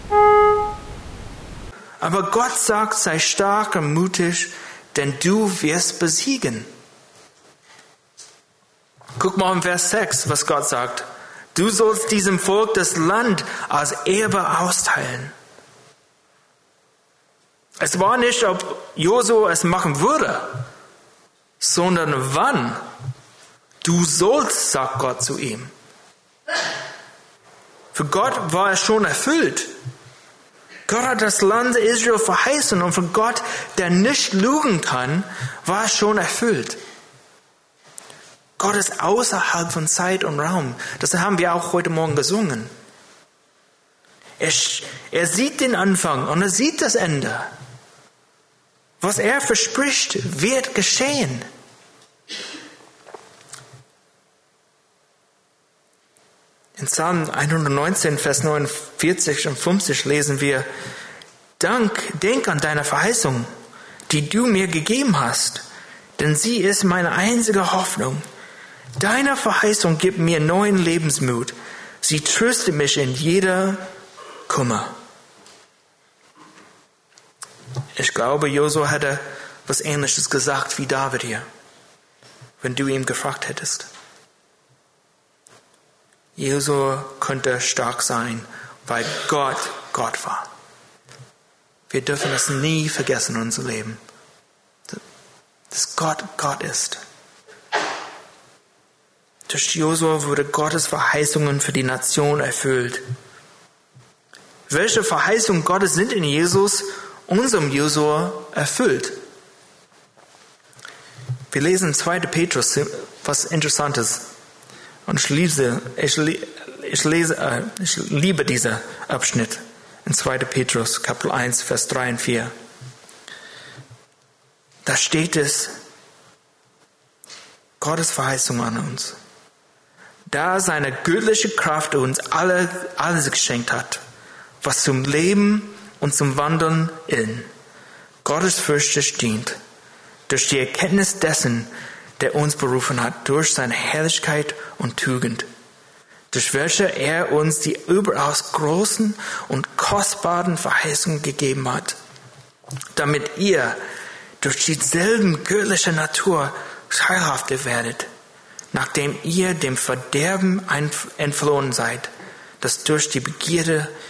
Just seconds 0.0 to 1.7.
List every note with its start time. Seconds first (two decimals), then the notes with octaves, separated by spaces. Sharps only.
0.11 G#4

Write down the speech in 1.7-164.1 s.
aber Gott sagt, sei stark und mutig, denn du wirst besiegen. Guck mal im Vers 6, was Gott sagt. Du sollst diesem Volk das Land als Erbe austeilen. Es war nicht, ob Josua es machen würde, sondern wann. Du sollst, sagt Gott zu ihm. Für Gott war es schon erfüllt. Gott hat das Land Israel verheißen und für Gott, der nicht lügen kann, war es schon erfüllt. Gott ist außerhalb von Zeit und Raum. Das haben wir auch heute Morgen gesungen. Er, er sieht den Anfang und er sieht das Ende. Was er verspricht, wird geschehen. In Psalm 119, Vers 49 und 50 lesen wir, Dank, denk an deine Verheißung, die du mir gegeben hast, denn sie ist meine einzige Hoffnung. Deine Verheißung gibt mir neuen Lebensmut. Sie tröstet mich in jeder Kummer. Ich glaube, Josua hätte was Ähnliches gesagt wie David hier, wenn du ihn gefragt hättest. Josua könnte stark sein, weil Gott Gott war. Wir dürfen das nie vergessen in unserem Leben, dass Gott Gott ist. Durch Josua wurde Gottes Verheißungen für die Nation erfüllt. Welche Verheißungen Gottes sind in Jesus, unserem Josua, erfüllt? Wir lesen 2. Petrus, was Interessantes. Und ich, lese, ich, ich, lese, äh, ich liebe diesen Abschnitt in 2. Petrus, Kapitel 1, Vers 3 und 4. Da steht es, Gottes Verheißung an uns da seine göttliche Kraft uns alle, alles geschenkt hat, was zum Leben und zum Wandeln in Gottes Fürchte dient, durch die Erkenntnis dessen, der uns berufen hat, durch seine Herrlichkeit und Tugend, durch welche er uns die überaus großen und kostbaren Verheißungen gegeben hat, damit ihr durch dieselben göttliche Natur teilhafte werdet, nachdem ihr dem Verderben entflohen seid, das durch die Begierde